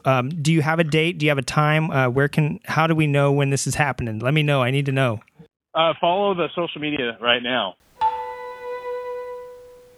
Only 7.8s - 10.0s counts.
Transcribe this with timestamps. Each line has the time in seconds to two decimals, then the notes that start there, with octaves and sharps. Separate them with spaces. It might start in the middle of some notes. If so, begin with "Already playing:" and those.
8.01 B4 A5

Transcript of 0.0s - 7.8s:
Um, do you have a date? Do you have a time? Uh, where can, how do we know when this is happening? Let me know. I need to know. Uh, follow the social media right now.